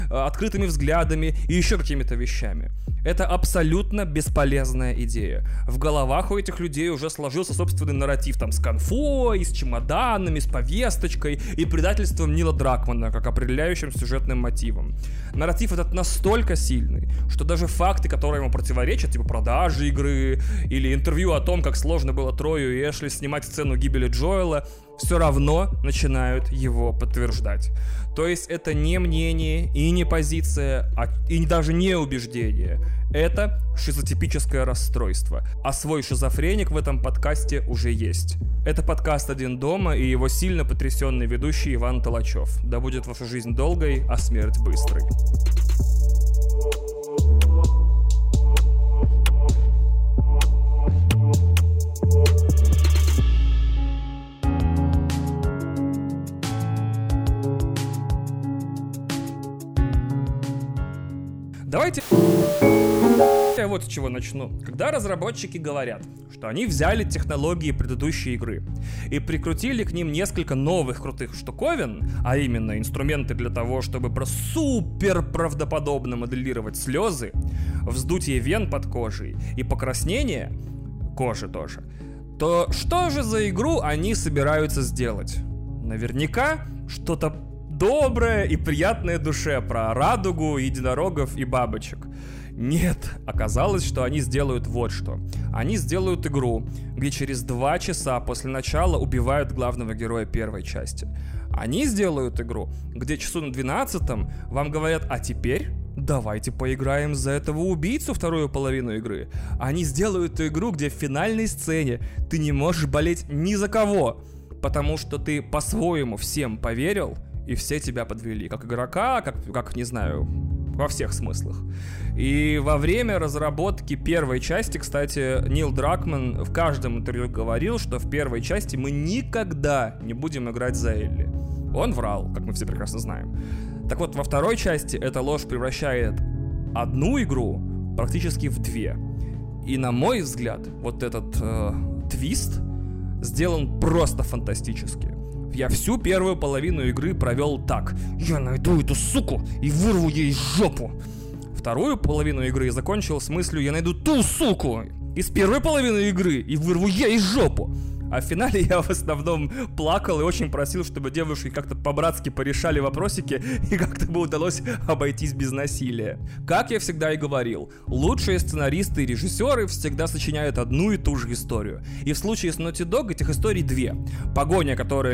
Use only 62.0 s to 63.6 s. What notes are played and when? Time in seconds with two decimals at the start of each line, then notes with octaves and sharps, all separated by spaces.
62.11 A2 D3 E3 F3 G3
62.41 D5
62.61 A1 A2 A3 G#4 C#5 C#7
63.02 A#3 B3 G4 A#4
63.18 G#4 C#5 F5 G5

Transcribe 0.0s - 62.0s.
э, открытыми взглядами и еще какими-то вещами. Это абсолютно бесполезная идея. В головах у этих людей уже сложился собственный нарратив там с конфой, с чемоданами, с повесточкой и предательством Нила Дракмана как определяющим сюжетным мотивом. Нарратив этот настолько сильный, что даже факты, которые ему противоречат, типа продажи игры или интервью о том, как сложно было Трою и Эшли снимать сцену гибели Джоэла, все равно начинают его подтверждать. То есть это не мнение и не позиция, а, и даже не убеждение. Это шизотипическое расстройство. А свой шизофреник в этом подкасте уже есть. Это подкаст «Один дома» и его сильно потрясенный ведущий Иван Толачев. Да будет ваша жизнь долгой, а смерть быстрой. Давайте